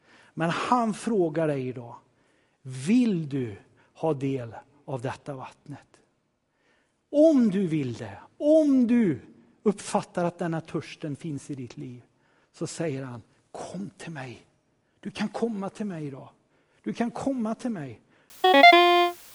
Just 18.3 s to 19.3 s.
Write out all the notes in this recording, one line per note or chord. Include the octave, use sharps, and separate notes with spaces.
F#4
C#4
F5
F4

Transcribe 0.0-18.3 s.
Men han frågar dig idag, vill du ha del av detta vattnet? Om du vill det, om du uppfattar att denna törsten finns i ditt liv, så säger han, kom till mig. Du kan komma till mig idag. Du kan komma till mig.